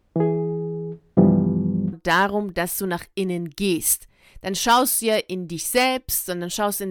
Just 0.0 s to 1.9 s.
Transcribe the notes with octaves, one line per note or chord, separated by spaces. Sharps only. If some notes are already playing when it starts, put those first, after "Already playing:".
E3 G#4
C#2 G2 E3 F3 G3 B3